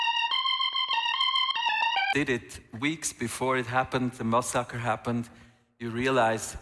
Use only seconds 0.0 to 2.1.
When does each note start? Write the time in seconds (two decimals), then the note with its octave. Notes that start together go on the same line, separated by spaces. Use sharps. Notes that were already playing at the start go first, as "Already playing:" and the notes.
Already playing: A#5
0.31 C6
0.73 C6
0.88 C6
0.93 A#5
1.14 C6
1.56 A#5
1.69 A5
1.82 A#5
1.96 G5